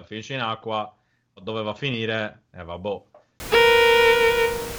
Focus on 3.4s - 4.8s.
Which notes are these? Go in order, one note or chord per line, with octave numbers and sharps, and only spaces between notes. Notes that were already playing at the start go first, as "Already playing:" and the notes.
A#4 B4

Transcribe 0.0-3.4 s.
finisce in acqua, doveva finire, e vabbè.